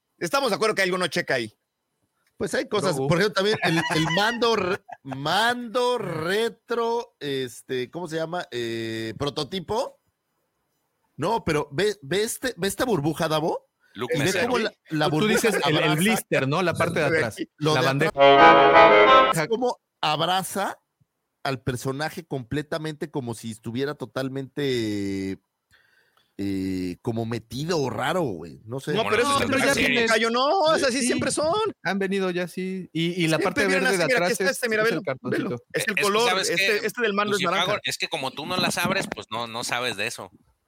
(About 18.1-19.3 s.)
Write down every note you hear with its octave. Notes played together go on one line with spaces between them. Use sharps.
C#3
E3 A3 D#4
C#3
E3 A3 D#4
G#2
F#3 C4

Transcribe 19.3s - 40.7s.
atrás, cómo abraza al personaje completamente como si estuviera totalmente eh, como metido o raro, güey. No sé. No, pero los esos ya Series. Cayo, no, o sea, así Sí. siempre son. Han venido ya sí. Y, y la Siempre parte verde de así, mira, atrás aquí está es, este, mira, es velo, el cartoncito. velo. Es el Es color, que, este, este del mando es Lucifagor, naranja. Es que como tú no las abres, pues no, no sabes de eso.